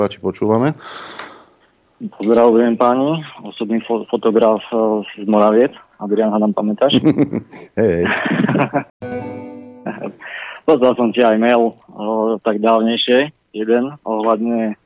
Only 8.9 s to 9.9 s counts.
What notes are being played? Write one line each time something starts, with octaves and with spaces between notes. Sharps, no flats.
B2
B3
D4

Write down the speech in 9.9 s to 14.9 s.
Poslal som ti aj mail o, tak dávnejšie, jeden, ohľadne